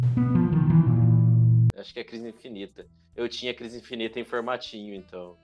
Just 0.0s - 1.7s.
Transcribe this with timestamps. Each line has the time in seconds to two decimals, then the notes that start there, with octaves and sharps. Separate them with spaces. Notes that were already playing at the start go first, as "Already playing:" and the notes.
Already playing: B2
0.17 B3
0.35 F3
0.53 D#3
0.70 E3
0.87 A#2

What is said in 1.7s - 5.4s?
Acho que é crise infinita. Eu tinha crise infinita em formatinho, então.